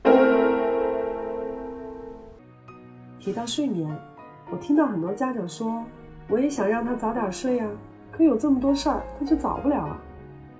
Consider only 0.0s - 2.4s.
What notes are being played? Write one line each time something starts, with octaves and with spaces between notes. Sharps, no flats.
A3 C4 E4 G#4 A#4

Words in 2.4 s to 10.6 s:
提到睡眠，我听到很多家长说，我也想让他早点睡呀，可有这么多事儿，他就早不了啊。